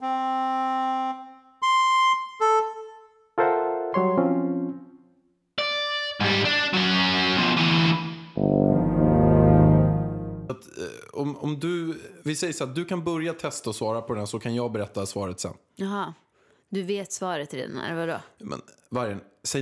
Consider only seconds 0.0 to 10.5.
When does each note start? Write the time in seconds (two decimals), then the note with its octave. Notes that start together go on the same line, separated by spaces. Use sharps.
0.01 C4
1.62 C6
2.41 A4
3.38 F4 A4 A#4 C5 E5 F#5
3.94 F#3 G3 C#5 C6
4.18 F3 C4 C#4 F4
5.58 D5
6.20 G#2 G3
6.45 D4
6.74 F#3 C#4
7.37 B2 F3
7.57 D2 E3
8.36 G1
8.66 G#1 D#3 F3
8.97 D#2